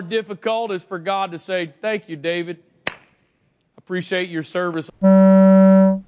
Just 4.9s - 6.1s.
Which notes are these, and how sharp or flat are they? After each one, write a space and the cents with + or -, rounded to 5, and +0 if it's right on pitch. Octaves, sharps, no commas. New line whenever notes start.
G3 -40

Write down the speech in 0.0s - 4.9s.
difficult is for God to say, Thank you, David. Appreciate your service